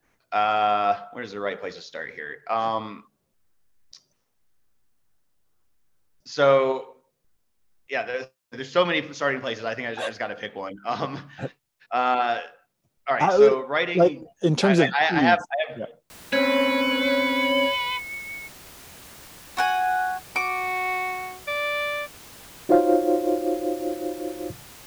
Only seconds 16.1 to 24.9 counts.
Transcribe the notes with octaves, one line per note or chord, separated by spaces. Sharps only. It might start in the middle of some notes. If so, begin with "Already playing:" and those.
C4 C#4 B4 C#5 C#7
F#4 F#5 G#5
F#4 D6
D5
D#4 F4 F#4 C5 C#5 F5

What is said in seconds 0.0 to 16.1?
uh, where's the right place to start here? Um, so yeah, there's, there's so many starting places. I think I just, just got to pick one. Um, uh, all right. So writing like in terms I, of I, I, have, I have yeah.